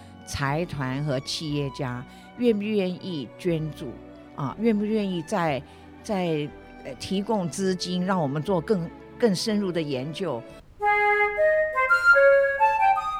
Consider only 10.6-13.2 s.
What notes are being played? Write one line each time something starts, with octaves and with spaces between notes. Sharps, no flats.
G#4
D#5
C5
F6
C#5
A5
G5
D#6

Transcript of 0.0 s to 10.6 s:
财团和企业家愿不愿意捐助啊？愿不愿意再再呃提供资金，让我们做更更深入的研究